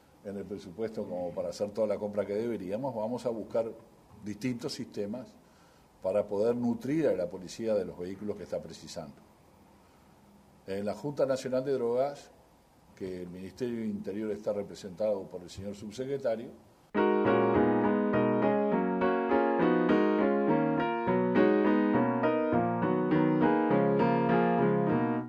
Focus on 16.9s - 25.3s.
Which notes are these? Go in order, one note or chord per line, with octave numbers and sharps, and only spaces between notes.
G#3 D#4 F#4 A#4
A#2 G#3 C#4 F#4 A#4
A#2 G#3 B3 D#4 G#4
G#3 B3 D#4
B2 G#3 D#4 A#4 D#5
G#3 C#4 G#4 D#5
F#3 A#3 C#4
A#3 C#4 F#4 C#5
A#3 C#4 F4 G#4
F3 B3 D#4 F#4
G#3 D#4 F#4 A#4
G#3 C#4 F4
D#3 A#3 C#4
A#3 F4 A#4
B2 F#3 B3
G#3 D#4 F#4 C#5
G#3 B3 D#4
B2 A#3 C#4
B3 D#4 A#4 D#5
A#2 F3 A#3
D#3 F#3 B3 F#4
D#3 F#3 B3
A#3 D#4 G#4 B4
C#3 F3 G#3 C#4
C#3 F3 A#3 F4
F3 A#3 F4 G#4
C#3 F3 G#3
B2 A#3 D#4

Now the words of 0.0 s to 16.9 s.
en el presupuesto como para hacer toda la compra que deberíamos, vamos a buscar distintos sistemas para poder nutrir a la policía de los vehículos que está precisando. En la Junta Nacional de Drogas, que el Ministerio de Interior está representado por el señor subsecretario,